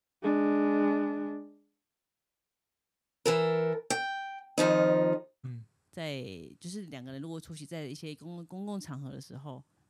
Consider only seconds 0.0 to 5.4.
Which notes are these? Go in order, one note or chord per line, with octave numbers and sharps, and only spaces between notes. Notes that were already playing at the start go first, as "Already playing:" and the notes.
G#3 D4
E3 A4 A#4
G5
F2 D#3 F3 D#4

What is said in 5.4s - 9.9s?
嗯、在就是两个人如果出席在一些公公共场合的时候，